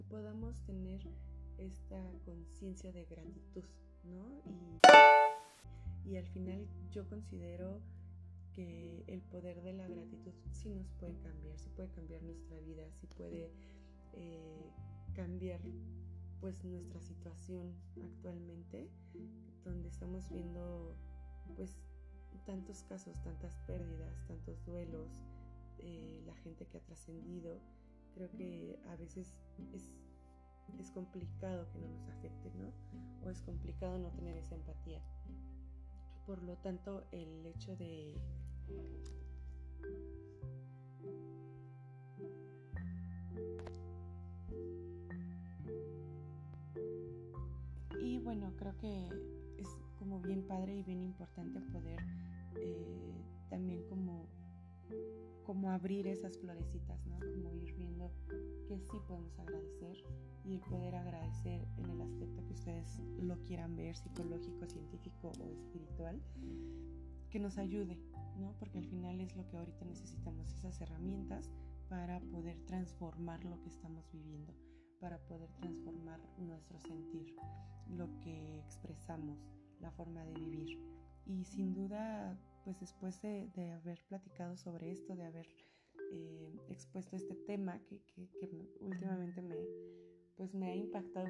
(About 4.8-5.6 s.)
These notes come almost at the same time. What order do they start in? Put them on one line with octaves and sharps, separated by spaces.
F#5 D5 A4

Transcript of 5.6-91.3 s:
Y, al final yo considero que el poder de la gratitud sí nos puede cambiar, sí puede cambiar nuestra vida, sí puede eh, cambiar pues nuestra situación actualmente, donde estamos viendo pues tantos casos, tantas pérdidas, tantos duelos, eh, la gente que ha trascendido, creo que a veces es, es complicado que no nos afecte, ¿no? O es complicado no tener esa empatía. Por lo tanto, el hecho de Y bueno, creo que es como bien padre y bien importante poder eh, también como, como abrir esas florecitas, ¿no? Como ir viendo que sí podemos agradecer y poder agradecer en el aspecto que ustedes lo quieran ver, psicológico, científico o espiritual, que nos ayude, ¿no? Porque al final es lo que ahorita necesitamos, esas herramientas para poder transformar lo que estamos viviendo, para poder transformar nuestro sentir, lo que expresamos, la forma de vivir. Y sin duda, pues después de, haber platicado sobre esto, de haber eh, expuesto este tema que, últimamente me, pues me ha impactado